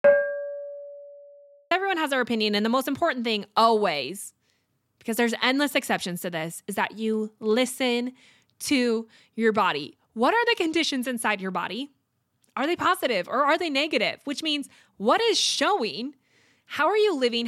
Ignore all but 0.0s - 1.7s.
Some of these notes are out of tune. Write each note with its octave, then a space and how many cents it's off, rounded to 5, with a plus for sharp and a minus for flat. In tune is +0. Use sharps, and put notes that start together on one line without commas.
D5 -45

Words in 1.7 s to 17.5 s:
everyone has their opinion. And the most important thing, always, because there's endless exceptions to this, is that you listen to your body. What are the conditions inside your body? Are they positive or are they negative? Which means what is showing how are you living?